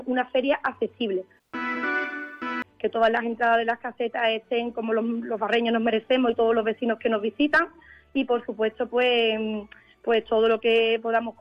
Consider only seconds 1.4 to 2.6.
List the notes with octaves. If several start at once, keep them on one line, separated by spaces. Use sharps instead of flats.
B3 E4
E4
D4 F#4
B3 E4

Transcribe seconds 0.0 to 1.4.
una feria accesible,